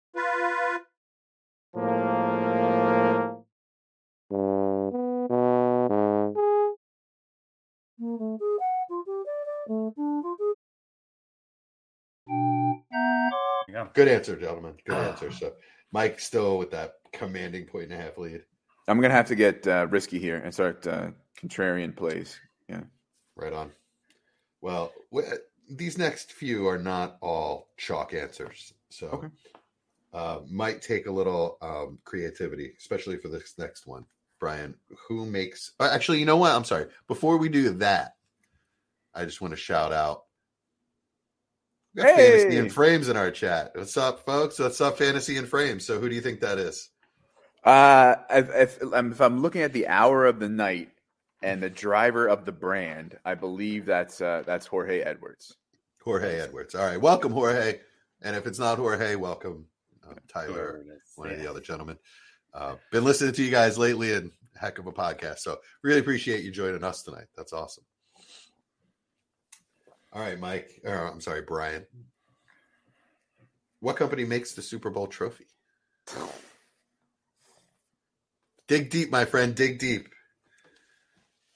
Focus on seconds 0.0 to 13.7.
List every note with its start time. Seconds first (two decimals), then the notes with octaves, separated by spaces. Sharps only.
0.16 F4 B4
1.76 A2 F3 G#3 A#3
4.31 G2
4.91 B3
5.30 B2
5.90 G#2
6.36 G#4
7.99 A#3
8.18 A3
8.39 G#4
8.59 F#5
8.89 F4
9.06 G4
9.26 D5
9.45 D5
9.68 A3
9.96 D4
10.23 F4
10.39 G#4
12.29 B2 D4 G5
12.93 B3 E5 F#5 A#5 G6
13.31 C#5 F#5 C6 D6